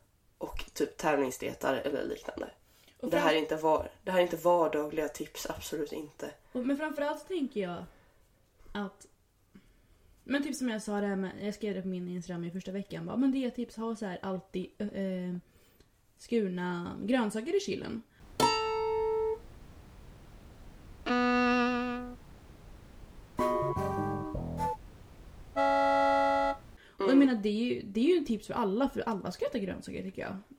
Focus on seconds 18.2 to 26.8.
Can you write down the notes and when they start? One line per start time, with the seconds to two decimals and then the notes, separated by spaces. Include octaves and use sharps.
18.40 A4 A#5
21.06 B3
23.39 B3 F4 F#4 G#4 D#5 B5 C#6
23.62 C#3
23.76 F#2 C#3 G#3 G4 D5 D#5 G5
23.97 G#2 D3 G3 D#4
24.34 E1 E2
24.59 B4 A5
25.56 C#4 E5